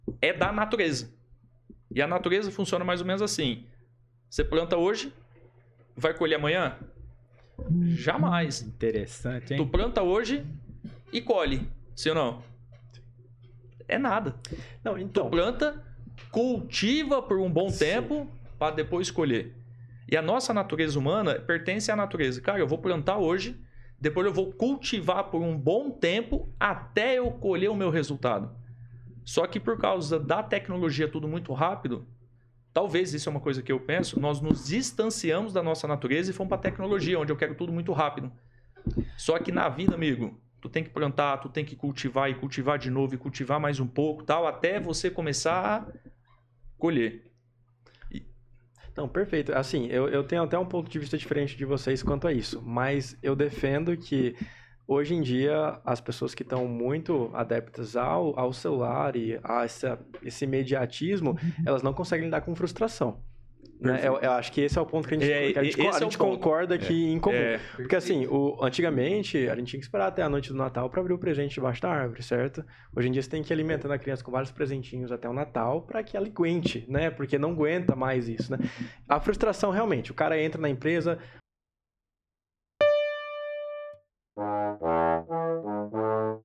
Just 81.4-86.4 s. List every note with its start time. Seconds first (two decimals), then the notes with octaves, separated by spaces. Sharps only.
82.81 D5
84.38 G#2
84.82 E2
85.29 E3
85.64 G#2
85.93 A2